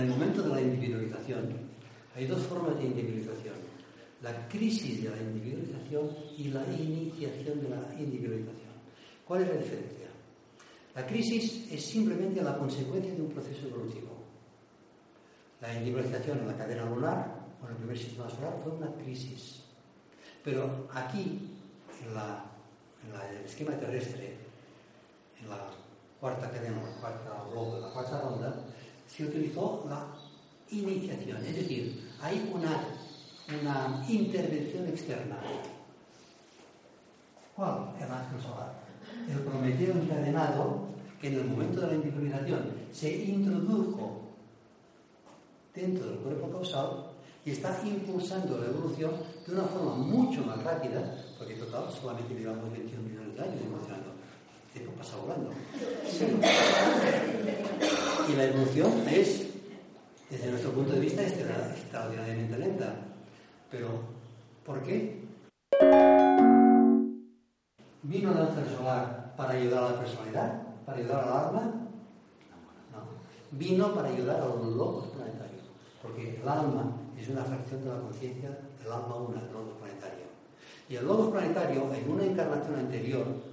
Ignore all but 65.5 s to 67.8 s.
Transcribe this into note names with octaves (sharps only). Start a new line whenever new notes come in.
C#5
C#4 F#4 D#5
G#5
F#5
F#5
A#3 C#4 F#4 F#5